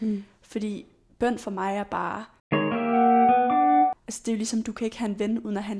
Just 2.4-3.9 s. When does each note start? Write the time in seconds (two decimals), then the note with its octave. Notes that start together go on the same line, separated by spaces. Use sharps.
2.52 D#3 G#3 C#5
2.71 A#3 G4 E5
2.93 F#5
3.29 B3
3.50 D4 D6